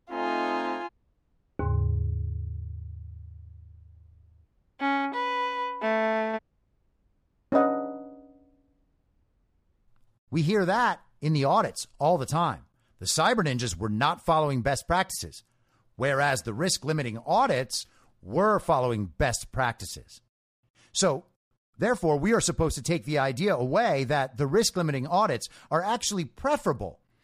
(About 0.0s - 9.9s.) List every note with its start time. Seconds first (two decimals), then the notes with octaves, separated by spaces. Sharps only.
0.11 A3 C4 D#4 F4 G#5
1.59 D#2 G#2 C#3 C6
4.81 C#4
5.14 B4
5.82 A3
7.52 C#4 D4 B4 D#5 F#5